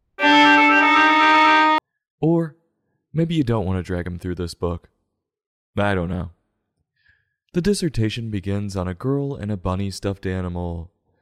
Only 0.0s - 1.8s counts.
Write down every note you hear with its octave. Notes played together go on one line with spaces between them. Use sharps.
D4 G4
A4
G4
A4
G4
D#4 A4
G4
A4
G4
A4
G4